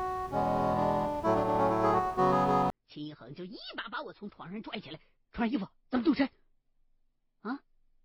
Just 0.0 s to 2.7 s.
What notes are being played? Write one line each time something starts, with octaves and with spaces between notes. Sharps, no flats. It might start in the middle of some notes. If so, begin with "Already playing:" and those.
Already playing: F#4
E2 B2 G#3 B3 C#4
D4
A2 F#3 A3 E4
D4
D4
C#4
E4
G#4
F#4
C#3 F#3 B3 F#4
G#4
G#4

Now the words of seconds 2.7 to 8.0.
秦一恒就一把把我从床上拽起来，穿衣服，咱们动身。啊！